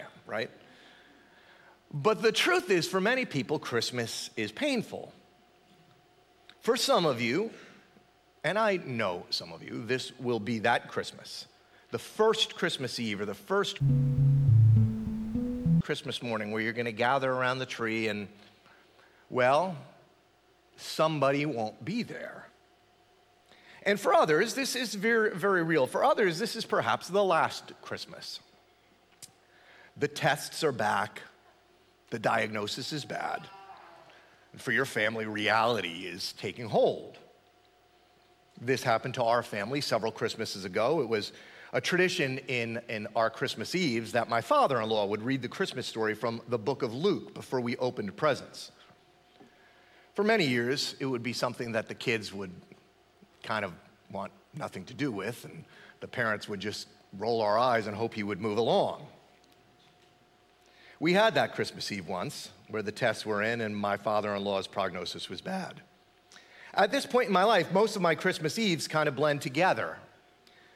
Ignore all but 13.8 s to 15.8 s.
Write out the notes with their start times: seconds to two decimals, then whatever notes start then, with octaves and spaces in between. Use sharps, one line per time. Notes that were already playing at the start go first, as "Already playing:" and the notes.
Already playing: C#3
13.89 B3
14.17 C#3
14.48 A2
14.76 A3
15.07 A3
15.35 B3
15.65 E3